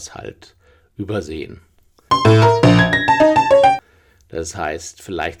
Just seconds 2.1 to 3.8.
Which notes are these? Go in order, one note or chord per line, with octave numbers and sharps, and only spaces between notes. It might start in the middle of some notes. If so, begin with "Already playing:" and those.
C6
A2
A#4
A#1
G#6
A#6
A5
D#4
A5
C#5
G5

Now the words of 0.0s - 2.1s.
es halt übersehen.